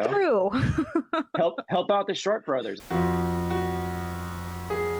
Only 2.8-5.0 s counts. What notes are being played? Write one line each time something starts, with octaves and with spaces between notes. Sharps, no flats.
F2 F3 F#4
F#4
G#4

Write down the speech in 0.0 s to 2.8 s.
through. Help help out the short brothers.